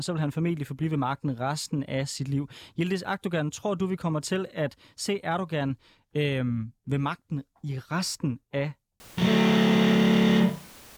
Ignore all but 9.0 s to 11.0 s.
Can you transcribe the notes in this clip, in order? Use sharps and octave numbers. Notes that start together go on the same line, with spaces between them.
F#3 A3